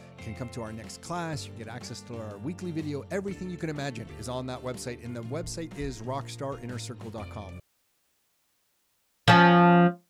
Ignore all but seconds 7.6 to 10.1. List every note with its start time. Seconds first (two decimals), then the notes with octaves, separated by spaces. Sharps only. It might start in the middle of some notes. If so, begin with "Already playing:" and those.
9.28 F3 C#4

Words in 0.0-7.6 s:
Can come to our next class. You get access to our weekly video. Everything you can imagine is on that website, and the website is rockstarinnercircle.com.